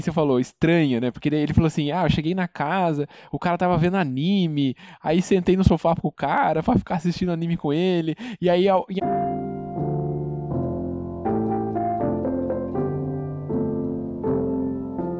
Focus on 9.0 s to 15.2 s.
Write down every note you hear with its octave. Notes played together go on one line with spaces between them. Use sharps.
F2 D3 G3 F4 F5
D2 D3 F3
F1 F2 F3
A1 A2 A3 G4 G5
G4 G5
F4 F5
F1 F2 C3 F3 A3 D4 D5
C4 C5
C4 C5
G1 F2 D3 G4
G1 F2 F3 A3
F1 F2 C3 G3 A4
F3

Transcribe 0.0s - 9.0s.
você falou, estranha, né? Porque ele, falou assim, ah, eu cheguei na casa, o cara tava vendo anime, aí sentei no sofá com o cara pra ficar assistindo anime com ele, e aí em